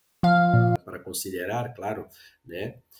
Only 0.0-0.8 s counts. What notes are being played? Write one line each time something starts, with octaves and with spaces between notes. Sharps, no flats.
F3 F5
A#2